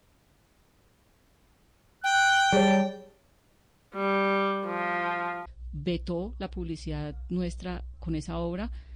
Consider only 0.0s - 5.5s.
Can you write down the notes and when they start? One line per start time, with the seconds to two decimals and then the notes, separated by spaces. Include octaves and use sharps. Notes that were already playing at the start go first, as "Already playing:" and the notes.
2.04 G5 F#6
2.53 G3 G#4 C#5 A5
3.95 G3
4.66 F3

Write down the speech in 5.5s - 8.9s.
vetó la publicidad nuestra con esa obra